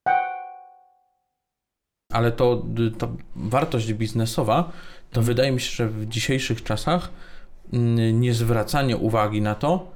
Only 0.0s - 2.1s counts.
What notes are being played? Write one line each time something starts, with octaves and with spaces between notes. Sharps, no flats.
F#5 G5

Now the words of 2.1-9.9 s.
Ale to, to wartość biznesowa, to wydaje mi się, że w dzisiejszych czasach mm, niezwracanie uwagi na to,